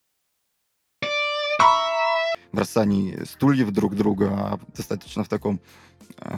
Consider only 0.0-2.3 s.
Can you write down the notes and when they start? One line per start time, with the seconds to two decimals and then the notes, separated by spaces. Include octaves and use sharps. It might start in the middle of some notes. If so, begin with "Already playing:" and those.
1.03 D5
1.60 E5 A#5 B5 C#6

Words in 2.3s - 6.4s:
бросаний стульев друг друга, а достаточно в таком